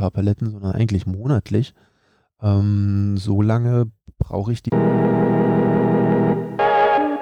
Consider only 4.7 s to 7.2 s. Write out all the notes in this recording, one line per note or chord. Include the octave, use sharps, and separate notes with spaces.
B2 E3 G3 G#3 A#4
G#4 A#4 C#5 D#5 F5 G#5
D4